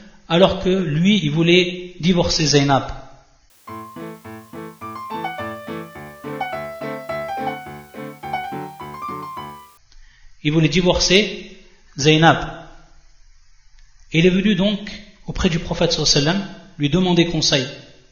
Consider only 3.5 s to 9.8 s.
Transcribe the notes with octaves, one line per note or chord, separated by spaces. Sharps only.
A2 C6
E3 A3
A2
E3 A3
A2 D6
C6
E3 A3 A5
F#5
A2 D5
E3 A3
D2
D3 A3 C4
F#5
D2 E5
D3 A3 C4 E5
D2 E5
G5
D3 A3 C4
F#5
D2
D3 A3 C4
D2 G5
F#5
G5
D3 F#3
D2 B5
C6
D6
D3 F#3 C6
C6
D2 B5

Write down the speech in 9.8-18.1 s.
il voulait divorcer Zainab et il est venu donc auprès du prophète sallam lui demander conseil